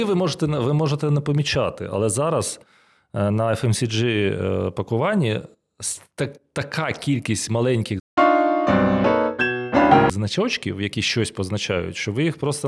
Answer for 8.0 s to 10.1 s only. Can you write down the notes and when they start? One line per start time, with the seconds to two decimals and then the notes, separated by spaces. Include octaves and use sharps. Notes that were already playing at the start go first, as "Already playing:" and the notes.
8.17 D4 D#4 F4 F5 C6 C#6
8.67 B1 G2 B2 C4 D5
9.04 A#3 D#4 A4 B4 C#5
9.39 B2 G6 G#6 E7
9.72 D1 A1 C#4 D4 F5 B5
9.91 D1 G#1 A2 C#3 A#4 G5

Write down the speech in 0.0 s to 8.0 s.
ви можете ви можете не помічати, але зараз е, на FMCG е, пакуванні так, така кількість маленьких